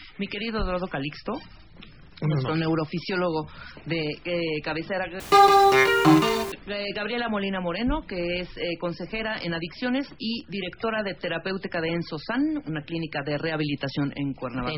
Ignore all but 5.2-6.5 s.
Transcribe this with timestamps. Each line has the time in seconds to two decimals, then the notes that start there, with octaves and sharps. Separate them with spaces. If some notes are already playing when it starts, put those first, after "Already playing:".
5.32 G4
5.48 G4
5.72 C3
5.87 A#4
6.05 D3
6.22 A3